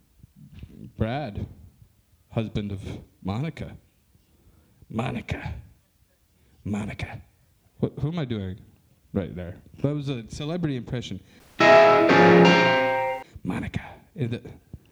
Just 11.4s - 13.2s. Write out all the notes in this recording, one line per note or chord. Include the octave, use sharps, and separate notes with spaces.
E4 G#4 D#5 E5
F3 C#4 G#4 A#4 C5 D5
C5 G5 A#5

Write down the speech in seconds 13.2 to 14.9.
Monica. It-